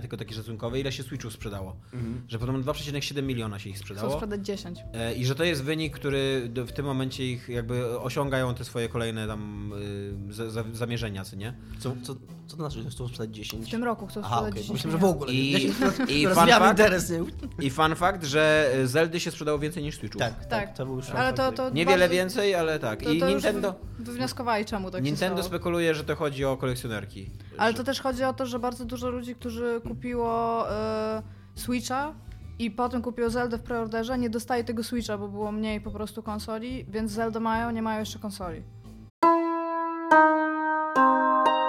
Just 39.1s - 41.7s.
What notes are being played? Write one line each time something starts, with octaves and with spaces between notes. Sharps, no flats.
E4
D#4
C4
A#5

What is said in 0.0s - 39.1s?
tylko takie szacunkowe, ile się Switchów sprzedało. Mhm. Że podobno 2,7 miliona się ich Chcą sprzedało. sprzedać 10. E, I że to jest wynik, który do- w tym momencie ich jakby osiągają te swoje kolejne tam y, za, za, zamierzenia, co nie? Co, co, co to znaczy, że chcą sprzedać 10? W tym roku chcą Aha, sprzedać okej, 10 myślałem, że w ogóle. I- 10 i fun fact- interes? I fun fact, że Zeldy się sprzedało więcej niż Switchów. Tak, tak, Tak. to był już Ale to, to Niewiele bardzo- więcej, ale tak. To, I to Nintendo, wywnioskowali czemu tak Nintendo spekuluje, że to chodzi o kolekcjonerki. Ale Że- to też chodzi o to, że bardzo dużo ludzi, którzy kupiło e, Switcha i potem kupiło Zeldę w preorderze, nie dostaje tego Switcha, bo było mniej po prostu konsoli, więc Zeldę mają, nie mają jeszcze konsoli.